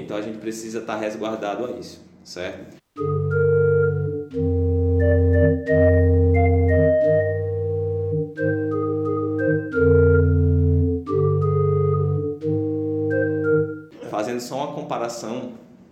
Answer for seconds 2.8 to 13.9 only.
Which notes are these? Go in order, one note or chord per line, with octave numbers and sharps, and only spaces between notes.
G2 D3 G#4
A#4
F2 D#3
D5
D5
F2 D#3 D#5
F5
D#5
G2 D#3
G#2 D#3 C5
G#4
G#4
C5
F2 D3 A#4
G2 D3 G4
G#4
G#2 D#3
C5
A#4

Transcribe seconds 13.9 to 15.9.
É. Fazendo só uma comparação